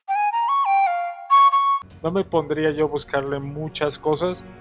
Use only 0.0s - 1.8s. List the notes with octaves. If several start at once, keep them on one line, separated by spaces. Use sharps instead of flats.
G5
G#5
A#5
C#6
G5
F5
C#6
C#6